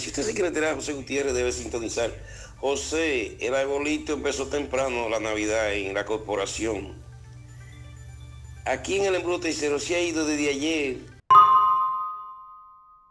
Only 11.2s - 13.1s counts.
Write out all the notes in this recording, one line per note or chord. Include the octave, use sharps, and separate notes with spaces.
C6 D#6